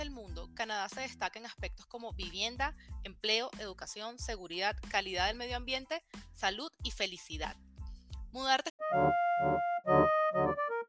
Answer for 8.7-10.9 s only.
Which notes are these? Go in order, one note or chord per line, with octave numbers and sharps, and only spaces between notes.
D#5
D#2 D3 F#3 F5
D#2 D3 F#3
D#2 D3 F#3 D#5
D#2 D3 F#3 D#5
D5
D5
A#4